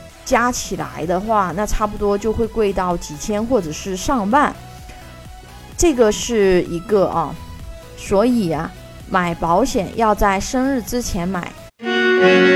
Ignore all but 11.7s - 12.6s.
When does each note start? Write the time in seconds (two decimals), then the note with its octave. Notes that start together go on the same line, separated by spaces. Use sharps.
11.81 A#3 F#4
12.21 F#3 C#4 F#4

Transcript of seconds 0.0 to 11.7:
加起来的话，那差不多就会贵到几千或者是上万，这个是一个啊，所以啊，买保险要在生日之前买